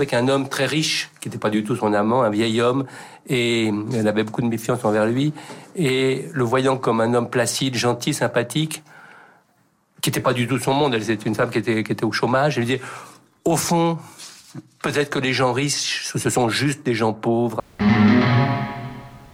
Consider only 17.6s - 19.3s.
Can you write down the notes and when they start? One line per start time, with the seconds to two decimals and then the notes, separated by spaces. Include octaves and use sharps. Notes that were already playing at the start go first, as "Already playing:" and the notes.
17.80 G#2
17.88 A#2
17.94 G#2
18.08 B2
18.21 C#3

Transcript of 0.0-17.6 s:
avec un homme très riche qui n'était pas du tout son amant, un vieil homme, et elle avait beaucoup de méfiance envers lui. Et le voyant comme un homme placide, gentil, sympathique, qui n'était pas du tout son monde, elle c'était une femme qui était, qui était au chômage, elle lui dit, au fond, Peut-être que les gens riches, ce sont juste des gens pauvres